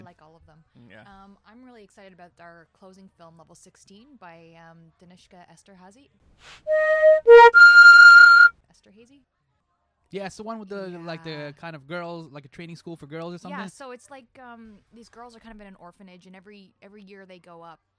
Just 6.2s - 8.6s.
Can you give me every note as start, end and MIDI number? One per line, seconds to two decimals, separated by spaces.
6.67 7.17 75
7.26 7.47 70
7.55 8.44 89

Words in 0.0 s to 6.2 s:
like all of them. Yeah. Um, I'm really excited about our closing film, Level 16, by um, Danishka Esterhazy.